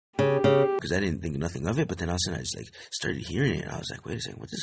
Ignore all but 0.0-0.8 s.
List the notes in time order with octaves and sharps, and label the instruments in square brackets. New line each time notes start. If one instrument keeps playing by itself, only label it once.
[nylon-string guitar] C#3 [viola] G4
[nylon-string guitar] C#3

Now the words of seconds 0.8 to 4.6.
because I didn't think nothing of it, but then all of a sudden I just like started hearing it. And I was like, wait a second, what's this